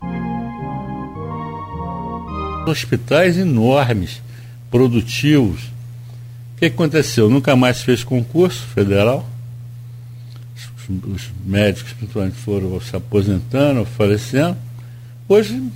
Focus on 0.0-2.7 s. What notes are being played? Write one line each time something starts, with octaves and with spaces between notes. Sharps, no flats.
C#2 C3 F3 A#3 G#5 C6
C#2 C3 D#3 G3
G2 D#3 A#3 C#6
C6
A#5 C#6
D#2 C#3 F3 A#3
D#2 D#3 G3 C6 D#6
D#6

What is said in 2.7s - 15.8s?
hospitais enormes, produtivos o que aconteceu? Nunca mais fez concurso federal. Os, os médicos, principalmente, foram se aposentando, falecendo. Hoje,